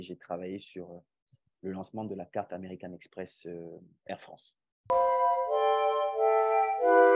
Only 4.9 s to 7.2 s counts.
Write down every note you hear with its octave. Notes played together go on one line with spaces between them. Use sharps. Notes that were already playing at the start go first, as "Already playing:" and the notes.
Already playing: C5 F5 B5
A4 D5 G5 C6
A4 E5 G5
E4 G4 B4 F5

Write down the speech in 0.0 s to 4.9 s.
et j'ai travaillé sur euh, le lancement de la carte American Express Air France.